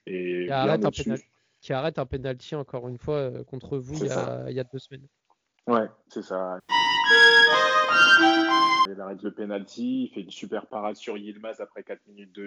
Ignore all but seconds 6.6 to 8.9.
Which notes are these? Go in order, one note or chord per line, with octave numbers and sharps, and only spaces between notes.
A#5 B5
A#4 G#6
C5 D#5
F6 G6
E4 G5
C6